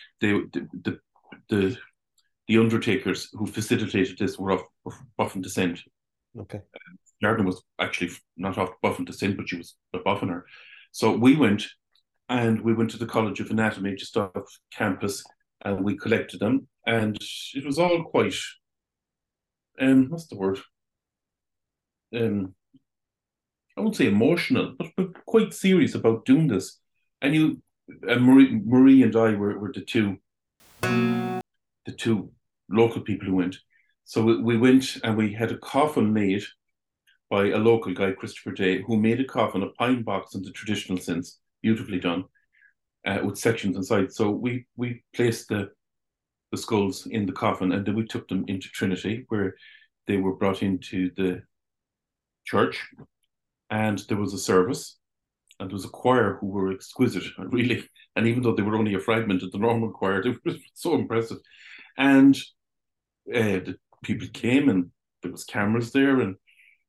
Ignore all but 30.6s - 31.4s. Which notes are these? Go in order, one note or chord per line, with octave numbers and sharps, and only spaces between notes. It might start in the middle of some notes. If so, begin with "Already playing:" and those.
B2 F#3 A#3